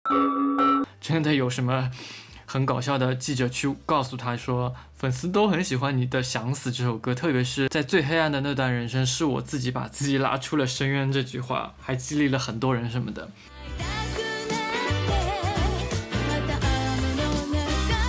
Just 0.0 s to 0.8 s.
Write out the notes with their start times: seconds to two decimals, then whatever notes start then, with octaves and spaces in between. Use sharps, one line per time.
0.05 E6
0.10 C#4 G#4 B4 D#6
0.58 C#4 G#4 B4 E6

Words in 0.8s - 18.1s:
真的有什么很搞笑的记者去告诉他说，粉丝都很喜欢你的《想死》这首歌，特别是在最黑暗的那段人生，是我自己把自己拉出了深渊这句话，还激励了很多人什么的。